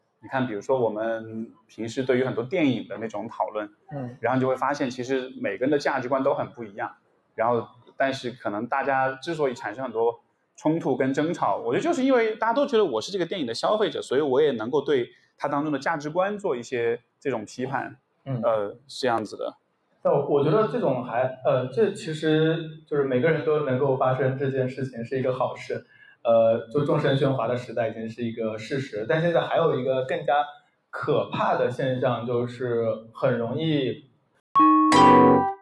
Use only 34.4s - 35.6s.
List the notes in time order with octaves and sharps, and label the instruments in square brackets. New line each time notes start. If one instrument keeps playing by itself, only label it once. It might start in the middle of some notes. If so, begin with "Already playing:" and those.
[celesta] D#4 C#6
[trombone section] F#2 C#3 B3 [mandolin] G4 B5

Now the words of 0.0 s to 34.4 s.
你看，比如说我们平时对于很多电影的那种讨论，嗯，然后就会发现其实每个人的价值观都很不一样，然后但是可能大家之所以产生很多。冲突跟争吵，我觉得就是因为大家都觉得我是这个电影的消费者，所以我也能够对它当中的价值观做一些这种批判。嗯，呃，是这样子的。但我我觉得这种还呃，这其实就是每个人都能够发生这件事情是一个好事。呃，就众生喧哗的时代已经是一个事实，但现在还有一个更加可怕的现象，就是很容易，